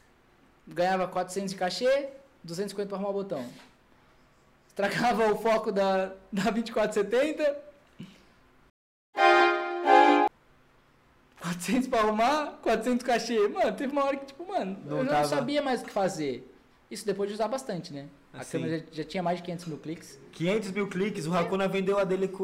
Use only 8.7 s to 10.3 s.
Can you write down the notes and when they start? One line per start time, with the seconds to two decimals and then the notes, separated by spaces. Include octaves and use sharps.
9.16 F4 G#4 D#5 G5
9.85 D4 F4 G#4 C5 G5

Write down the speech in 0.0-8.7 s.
ganhava 400 de cachê, 250 para arrumar o botão. Estragava o foco da, da 2470,